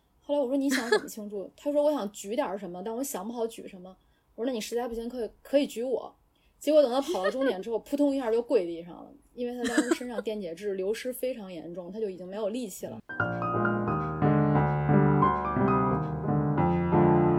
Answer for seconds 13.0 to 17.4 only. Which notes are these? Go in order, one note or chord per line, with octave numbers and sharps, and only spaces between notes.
G6
A#1 F6
D#6
A#2 G#3
F6
D#2 D#6
D3 G#3
D2
D3 G3
D2 C6
D6
C3 G3
D#6
D#2
D3 G#3
F2
D3 F3 G#3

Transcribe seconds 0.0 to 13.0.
后来我说你想怎么庆祝？他说我想举点什么，但我想不好举什么。我说那你实在不行可以可以举我。结果等他跑到终点之后，扑通一下就跪地上了，因为他当时身上电解质流失非常严重，他就已经没有力气了。